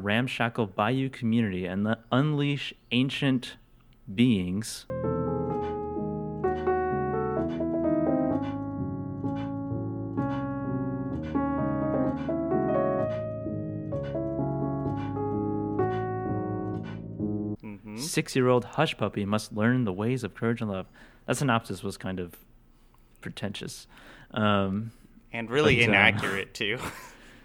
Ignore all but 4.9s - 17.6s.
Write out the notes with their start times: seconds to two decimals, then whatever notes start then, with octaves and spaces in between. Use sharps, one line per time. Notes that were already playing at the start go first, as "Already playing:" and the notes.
Already playing: E1 C5
5.03 E2 C3 D#3 A4
5.27 G#4
5.50 D#2 G#4
5.96 D#3 G#3
6.43 D#2 F#4
6.67 F#4
6.90 C#3 G#3
7.13 A4
7.36 E2 E4
7.60 E4
7.73 E4
7.84 D#3 G#3 D#4
8.07 C4
8.30 G#1 C#4
8.78 F#2 C#3 F#3
9.24 A1 C#4
9.70 A2 F#3
10.17 C2 C#4
10.64 C3 F#3
11.11 D#2
11.35 C#4
11.58 C#3 G#3 D#4
11.82 D#4
11.94 C4
12.04 D#2 C#4
12.29 E4
12.51 C#3 E3 G#3 F#4
12.68 D#5
12.74 C#5
12.99 A1 D#5
13.45 G#2 D#3 G#3
13.91 C#2 C#5
14.15 E4
14.38 C#3 F#3 C#4
14.62 C#4
14.85 G#1 C#4
15.16 G#4
15.32 G#2 D#3 G#3
15.79 A1 F#4
16.25 G#2 F#3
16.72 A1
17.19 G#2 E3 G#3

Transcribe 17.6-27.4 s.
Mhm. Six-year-old Hushpuppy must learn the ways of courage and love. That synopsis was kind of pretentious. Um, And really but, uh, inaccurate, too.